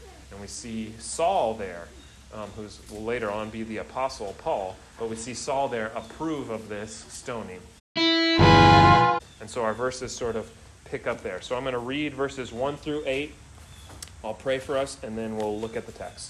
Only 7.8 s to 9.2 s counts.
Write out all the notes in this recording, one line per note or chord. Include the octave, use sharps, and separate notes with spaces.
E4
G1 E2 B2 F3 F4 B4 G#5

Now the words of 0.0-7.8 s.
And we see Saul there, um, who will later on be the apostle Paul, but we see Saul there approve of this stoning.